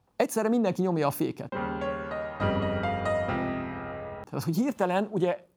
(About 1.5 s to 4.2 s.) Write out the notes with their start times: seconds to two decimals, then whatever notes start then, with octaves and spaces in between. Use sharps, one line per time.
1.52 D#2 C#3 G3 C5
1.81 C#5
2.11 D#5
2.40 G1 F2 C#3 G3 D#5
2.62 D#5
2.83 F5
3.05 D#5
3.28 C#2 C3 F3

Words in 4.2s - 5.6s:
Tehát, hogy hirtelen ugye